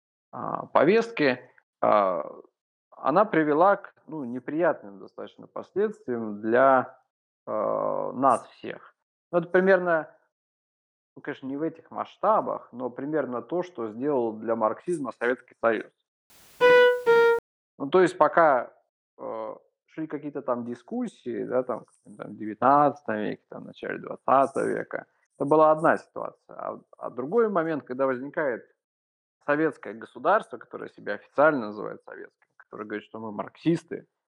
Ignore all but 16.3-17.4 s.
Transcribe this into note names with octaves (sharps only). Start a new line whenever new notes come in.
B4
A#4